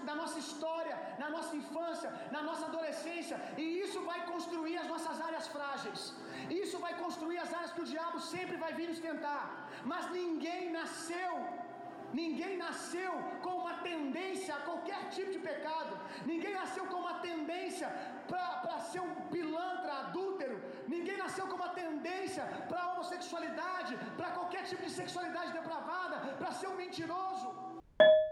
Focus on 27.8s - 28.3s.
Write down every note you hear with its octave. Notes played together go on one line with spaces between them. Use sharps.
D#5